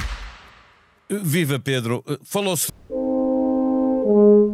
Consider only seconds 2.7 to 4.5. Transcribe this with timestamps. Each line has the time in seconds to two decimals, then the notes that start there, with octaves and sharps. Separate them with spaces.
2.92 C4 D#4 A4 C5
4.03 G#3